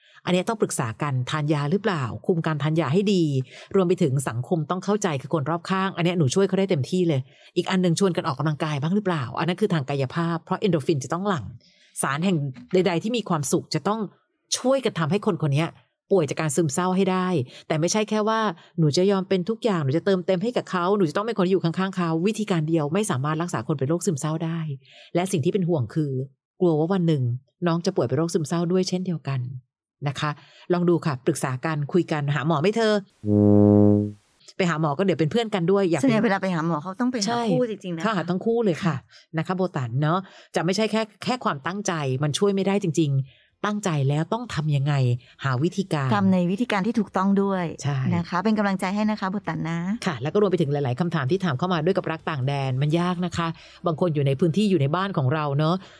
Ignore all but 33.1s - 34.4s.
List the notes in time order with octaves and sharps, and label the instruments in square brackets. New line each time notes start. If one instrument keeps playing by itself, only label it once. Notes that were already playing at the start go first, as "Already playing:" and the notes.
[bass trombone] G#2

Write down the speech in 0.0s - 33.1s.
อันนี้ต้องปรึกษากันทานยาหรือเปล่า คุมการทานยาให้ดีรวมไปถึงสังคมต้องเข้าใจคือคนรอบข้าง อันนี้หนูช่วยเขาได้เต็มที่เลยอีกอันหนึ่งชวนกันออกกำลังกายบ้างหรือเปล่า อันนั้นคือทางกายภาพ เพราะเอนโดฟินจะต้องหลั่งสารแห่งใด ๆ ที่มีความสุขจะต้องช่วยกันทำให้คนคนนี้ป่วยจากการซึมเศร้าให้ได้แต่ไม่ใช่แค่ว่าหนูจะยอมเป็นทุกอย่างหนูจะเติมเต็มให้กับเขาหนูจะต้องเป็นคนที่อยู่ข้างๆเขาวิธีการเดียวไม่สามารถรักษาคนเป็นโรคซึมเศร้าได้และสิ่งที่เป็นห่วงคือกลัวว่าวันหนึ่งน้องจะป่วยเป็นโรคซึมเศร้าด้วยเช่นเดียวกันนะคะลองดูค่ะ ปรึกษากันคุยกันหาหมอไม่เธอ